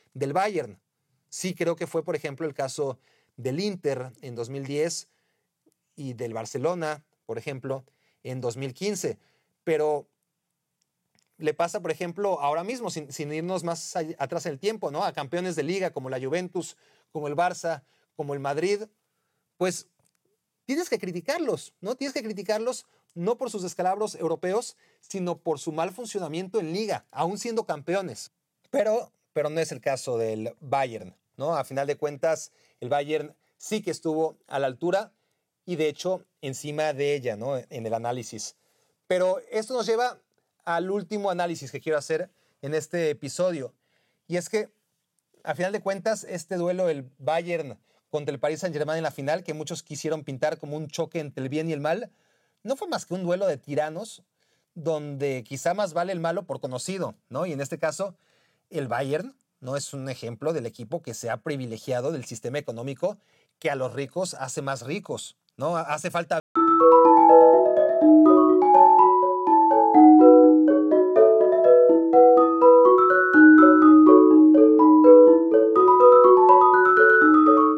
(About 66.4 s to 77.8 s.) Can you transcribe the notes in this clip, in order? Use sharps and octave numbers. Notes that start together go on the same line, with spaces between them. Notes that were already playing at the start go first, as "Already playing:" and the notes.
E4 E6
E6
B4 C#6
B5
E4 A5
G#5
B4 D#5
D#5
F#4 E5
D#5
C#5 D#5
E5
D#4 E5
F#4 C#5 D#6
C#6
F#4
G#5
C#5 A5
A5
F#4 B5
C#5
E4 A5
A4 C#5 G#5
D#4 F#5
F#4 B4
D#4
G#4 C#5
F#4 D#5
A4 C#5 E5
F#4 D#5
E5
B4 D#5
E4
B4 F#5
E4 D#6
B4 B5
F#4 C#6
E6
C#5 F#6
D#4 F#6
F#4 C#5 E6
D#4 D#6
F#4 A4 C#5 C#6
D#4
A4 C#5
D#4 B5
G#4 B4
E4
A4 C#5
F#4 D#6
B5
B4 D#6
E6
F#4 C#6
A5
C#5 B5
D#6
F#4 F#6
E6
A4 C#5 F#6
F#6
D#4 E6
D#6
A4 C#5 D#6
C#6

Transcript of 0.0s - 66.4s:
del Bayern. Sí creo que fue, por ejemplo, el caso del Inter en 2010 y del Barcelona, por ejemplo, en 2015. Pero le pasa, por ejemplo, ahora mismo, sin, irnos más atrás en el tiempo, ¿no? A campeones de liga como la Juventus, como el Barça, como el Madrid, pues tienes que criticarlos, ¿no? Tienes que criticarlos no por sus descalabros europeos, sino por su mal funcionamiento en liga, aún siendo campeones. Pero, pero no es el caso del Bayern, ¿no? A final de cuentas, el Bayern sí que estuvo a la altura y de hecho encima de ella, ¿no? En el análisis. Pero esto nos lleva al último análisis que quiero hacer en este episodio. Y es que, a final de cuentas, este duelo del Bayern contra el Paris Saint-Germain en la final, que muchos quisieron pintar como un choque entre el bien y el mal, no fue más que un duelo de tiranos donde quizá más vale el malo por conocido, ¿no? Y en este caso, el Bayern no es un ejemplo del equipo que se ha privilegiado del sistema económico que a los ricos hace más ricos, ¿no? Hace falta